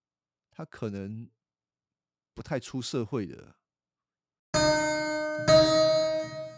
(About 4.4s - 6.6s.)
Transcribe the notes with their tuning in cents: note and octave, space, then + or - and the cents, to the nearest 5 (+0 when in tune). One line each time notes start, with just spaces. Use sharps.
D#4 -30
D#4 +20